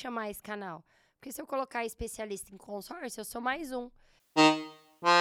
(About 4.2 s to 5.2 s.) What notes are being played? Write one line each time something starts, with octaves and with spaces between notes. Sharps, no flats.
D#3
F3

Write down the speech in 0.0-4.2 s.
chamar esse canal? Porque se eu colocar especialista em consórcio, eu sou mais um.